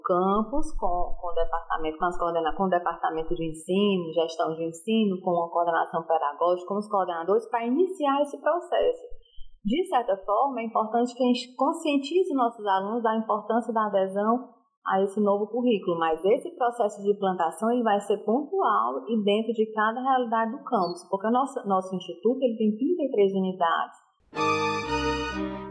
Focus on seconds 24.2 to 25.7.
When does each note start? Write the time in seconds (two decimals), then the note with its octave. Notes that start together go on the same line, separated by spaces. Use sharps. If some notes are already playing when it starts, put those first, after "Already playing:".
24.34 G#2 D#3 G#3 A5 D6 D#6
24.85 C2 D4 A#4 A#5 D#6 F#6
25.32 G3 D#4